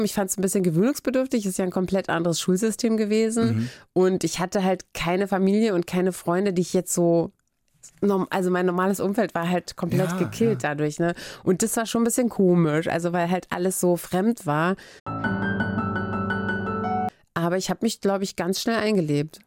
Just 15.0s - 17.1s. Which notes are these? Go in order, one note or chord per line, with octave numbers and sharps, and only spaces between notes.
A1 E6
G2 F#6
A3 G6
G2 F#6
G2 E6
F#3 F#6
G2 E6
A3 F#6
F#3 F#6
A3 E6
F#5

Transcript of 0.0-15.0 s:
Ich fand es ein bisschen gewöhnungsbedürftig. Ist ja ein komplett anderes Schulsystem gewesen. Und ich hatte halt keine Familie und keine Freunde, die ich jetzt so norm- also mein normales Umfeld war halt komplett Ja, gekillt dadurch, ne? Und das war schon ein bisschen komisch, also weil halt alles so fremd war.